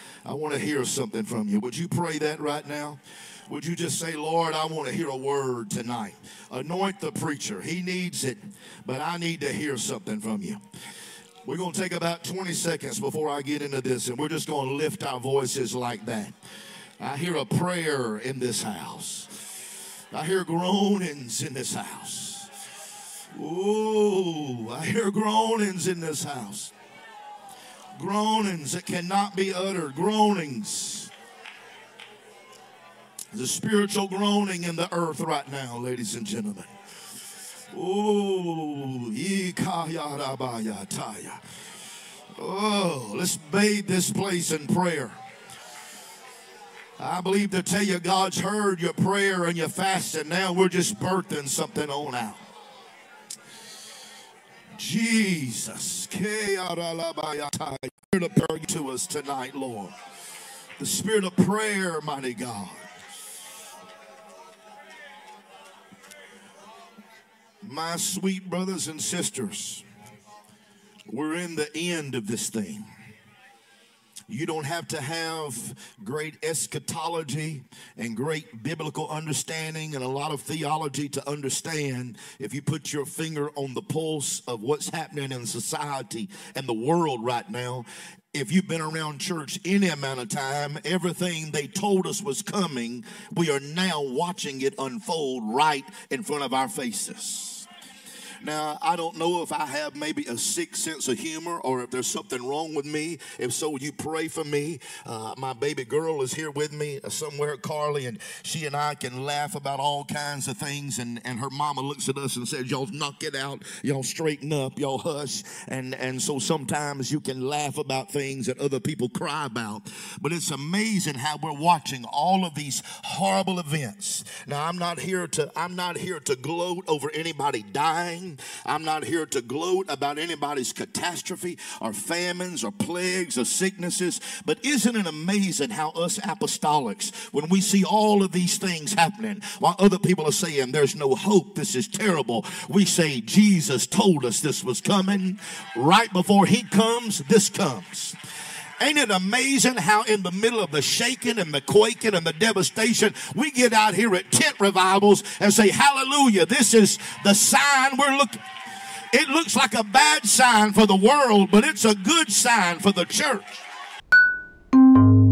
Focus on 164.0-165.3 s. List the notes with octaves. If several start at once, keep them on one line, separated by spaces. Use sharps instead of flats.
F#6
C4
G#2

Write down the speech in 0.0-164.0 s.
I want to hear something from you. Would you pray that right now? Would you just say, Lord, I want to hear a word tonight? Anoint the preacher. He needs it, but I need to hear something from you. We're going to take about 20 seconds before I get into this, and we're just going to lift our voices like that. I hear a prayer in this house. I hear groanings in this house. Ooh, I hear groanings in this house. Groanings that cannot be uttered. Groanings. The spiritual groaning in the earth right now, ladies and gentlemen. Ooh, Oh, let's bathe this place in prayer. I believe to tell you, God's heard your prayer and your fasting. Now we're just birthing something on out. Jesus. Spirit of prayer to us tonight, Lord. The spirit of prayer, mighty God. My sweet brothers and sisters, we're in the end of this thing. You don't have to have great eschatology and great biblical understanding and a lot of theology to understand if you put your finger on the pulse of what's happening in society and the world right now. If you've been around church any amount of time, everything they told us was coming, we are now watching it unfold right in front of our faces. Now, I don't know if I have maybe a sick sense of humor or if there's something wrong with me. If so, you pray for me. Uh, my baby girl is here with me uh, somewhere, Carly, and she and I can laugh about all kinds of things. And, and her mama looks at us and says, Y'all knock it out. Y'all straighten up. Y'all hush. And, and so sometimes you can laugh about things that other people cry about. But it's amazing how we're watching all of these horrible events. Now, I'm not here to, I'm not here to gloat over anybody dying. I'm not here to gloat about anybody's catastrophe or famines or plagues or sicknesses. But isn't it amazing how us apostolics, when we see all of these things happening, while other people are saying there's no hope, this is terrible, we say Jesus told us this was coming. Right before he comes, this comes. Ain't it amazing how in the middle of the shaking and the quaking and the devastation, we get out here at tent revivals and say, hallelujah, this is the sign we're looking. It looks like a bad sign for the world, but it's a good sign for the church.